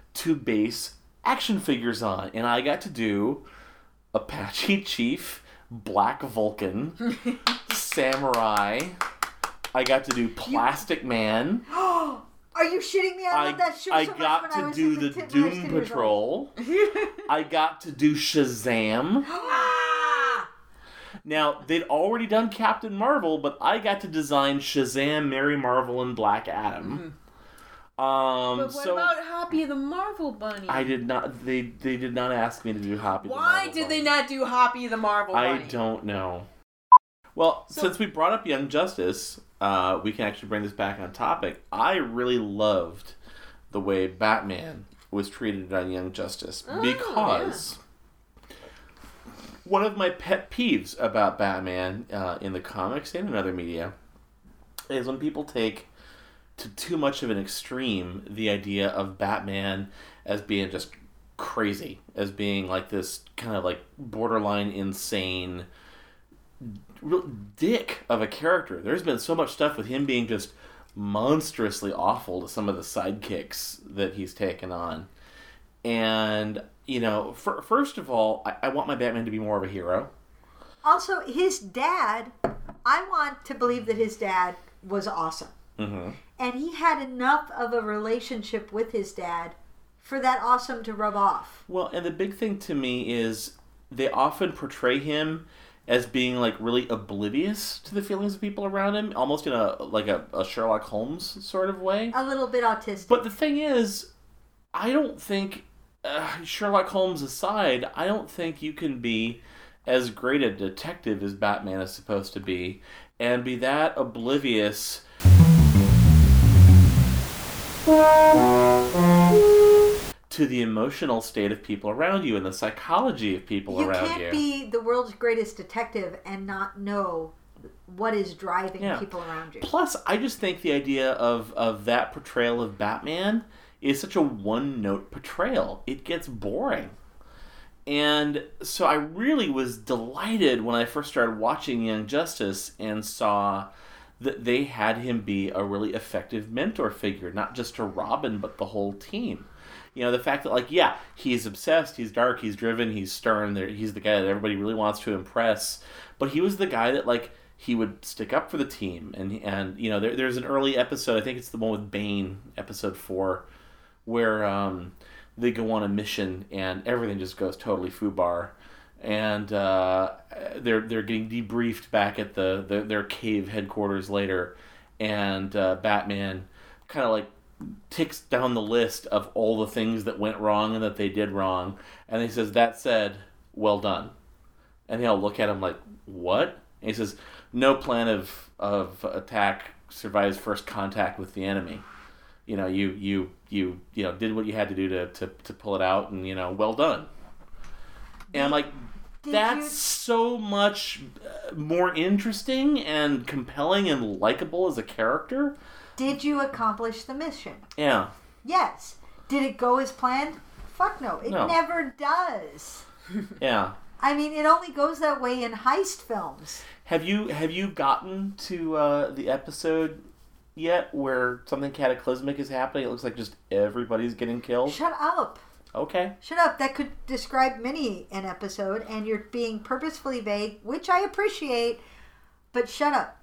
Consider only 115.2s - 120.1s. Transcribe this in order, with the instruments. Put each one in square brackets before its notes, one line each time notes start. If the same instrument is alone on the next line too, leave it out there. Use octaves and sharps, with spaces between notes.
[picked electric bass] F#2
E3
D2
G2
A#1
D#2
C2
A1
F#2
F#2
B1
B1
[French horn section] D#4
B2
F3
G#4